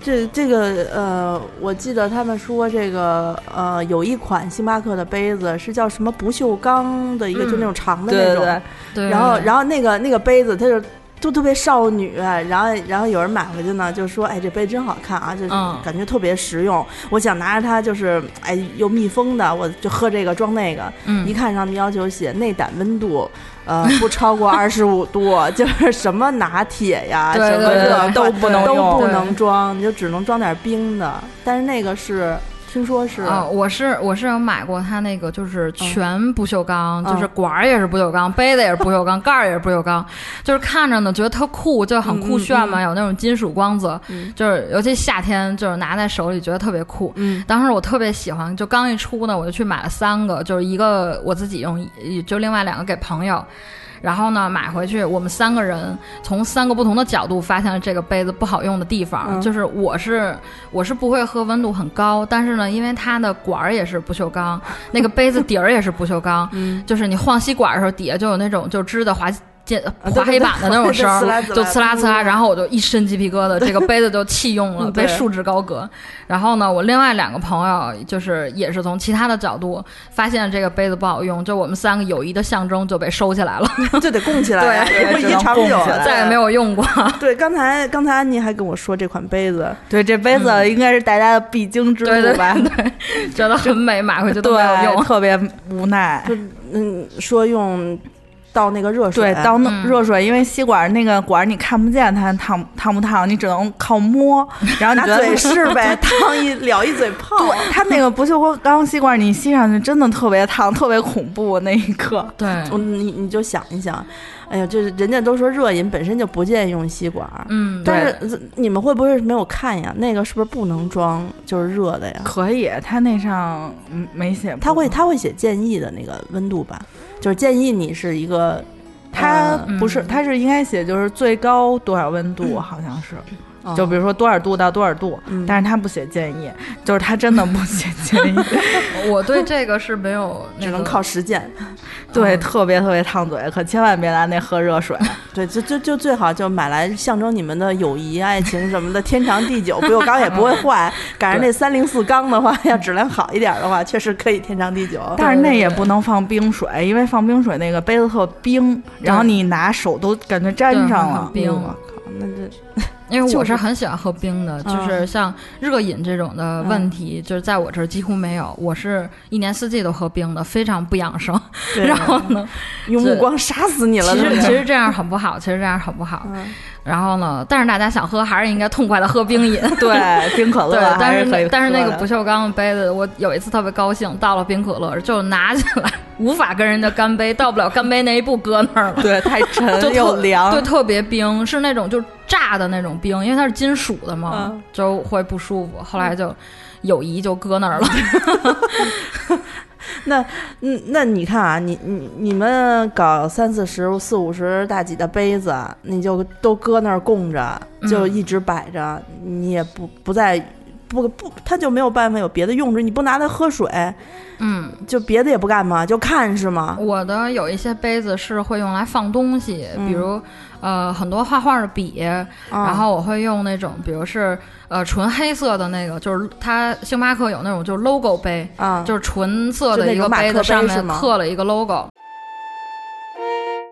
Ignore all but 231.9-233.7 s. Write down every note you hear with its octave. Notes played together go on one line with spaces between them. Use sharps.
A5
F4 A#4